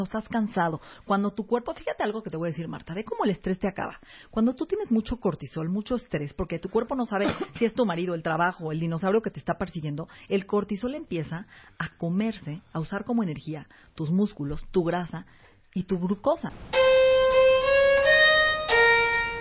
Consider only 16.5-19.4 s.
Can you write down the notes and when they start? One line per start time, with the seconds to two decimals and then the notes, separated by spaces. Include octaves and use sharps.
16.73 C5
17.32 C5
17.63 C#5
18.05 D#5
18.68 A#4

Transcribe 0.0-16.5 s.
estás cansado, cuando tu cuerpo, fíjate algo que te voy a decir, Marta, ve cómo el estrés te acaba. Cuando tú tienes mucho cortisol, mucho estrés, porque tu cuerpo no sabe si es tu marido, el trabajo, el dinosaurio que te está persiguiendo, el cortisol empieza a comerse, a usar como energía tus músculos, tu grasa y tu glucosa.